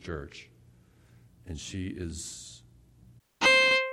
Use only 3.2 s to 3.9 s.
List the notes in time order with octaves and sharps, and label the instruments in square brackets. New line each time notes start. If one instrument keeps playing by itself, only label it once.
[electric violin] C5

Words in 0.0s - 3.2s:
church, and she is